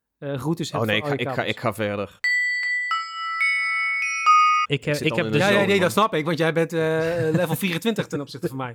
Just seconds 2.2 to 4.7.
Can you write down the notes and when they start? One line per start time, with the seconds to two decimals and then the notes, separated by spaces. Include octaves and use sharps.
2.24 B6
2.63 B6
2.91 E6
3.41 C#7
4.02 D#7
4.26 D#6